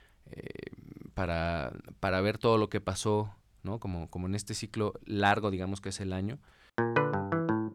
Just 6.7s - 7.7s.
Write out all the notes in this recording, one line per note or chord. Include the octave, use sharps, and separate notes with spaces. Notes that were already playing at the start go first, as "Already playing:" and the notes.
A#2
D3 B4
G2
E3
A2